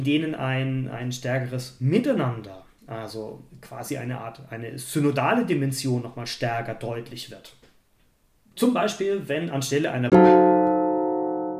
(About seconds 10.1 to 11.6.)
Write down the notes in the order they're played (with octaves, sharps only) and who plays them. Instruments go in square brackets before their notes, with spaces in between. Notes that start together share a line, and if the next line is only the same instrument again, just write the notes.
[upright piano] F#3 [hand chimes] D#4 A4 C5 F5 A5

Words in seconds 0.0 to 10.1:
denen ein, ein stärkeres Miteinander, also quasi eine Art, eine synodale Dimension nochmal stärker deutlich wird. Zum Beispiel, wenn anstelle einer